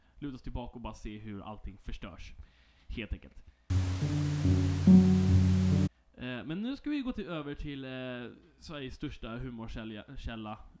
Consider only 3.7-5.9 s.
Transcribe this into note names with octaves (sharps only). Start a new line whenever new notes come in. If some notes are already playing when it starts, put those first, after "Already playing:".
Already playing: F#2
D3
F#2
F#3
F#2
D3